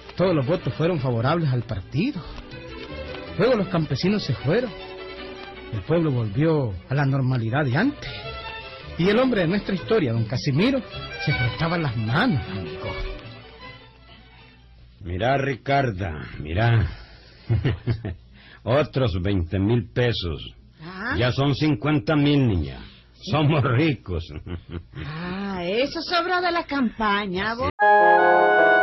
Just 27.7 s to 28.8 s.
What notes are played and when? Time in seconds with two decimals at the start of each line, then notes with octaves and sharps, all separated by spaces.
27.80 G#3 G#5
27.99 F3
28.18 G#2 F#5
28.36 G#2
28.55 E3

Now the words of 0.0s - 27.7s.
todos los votos fueron favorables al partido. Luego los campesinos se fueron. El pueblo volvió a la normalidad de antes. Y el hombre de nuestra historia, don Casimiro, se frotaba las manos, amigo. Mira, Ricarda, mira. Otros veinte mil pesos. Ah, Ya son cincuenta mil, niña. Somos ricos. ah, eso sobró de la campaña, vos.